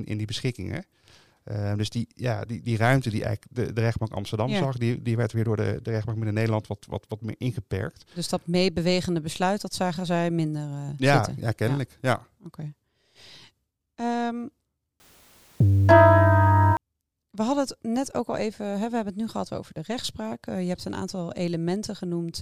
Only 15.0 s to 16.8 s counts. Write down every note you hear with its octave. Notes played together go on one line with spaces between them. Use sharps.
G2
D#4 E4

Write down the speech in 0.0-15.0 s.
in die beschikkingen. Ehm, dus die, ja, die, die ruimte die eigenlijk de, de rechtbank Amsterdam Ja. zag, die, die werd weer door de, de rechtbank Midden-Nederland wat, wat, wat meer ingeperkt. Dus dat meebewegende besluit, dat zagen zij minder eh, Ja, zitten. ja, kennelijk. Ja. Oké. Ehm,